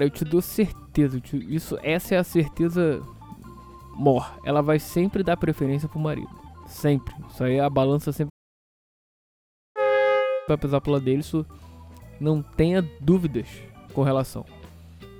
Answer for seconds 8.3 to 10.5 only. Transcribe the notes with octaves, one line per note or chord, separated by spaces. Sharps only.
G#4 C5